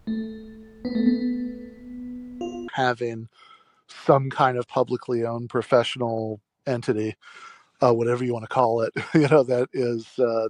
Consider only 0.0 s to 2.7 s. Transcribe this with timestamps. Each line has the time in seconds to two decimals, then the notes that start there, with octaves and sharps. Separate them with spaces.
0.07 A3
0.85 B3
0.95 A3
1.06 B3
2.41 F4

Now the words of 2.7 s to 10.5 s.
having some kind of publicly owned professional entity, uh, whatever you want to call it, you know, that is uh,